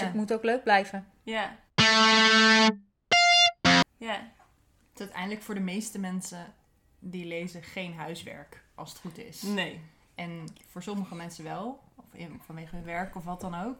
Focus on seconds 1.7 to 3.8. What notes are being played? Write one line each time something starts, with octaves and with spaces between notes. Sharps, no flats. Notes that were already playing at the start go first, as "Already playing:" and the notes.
A3
F5
F2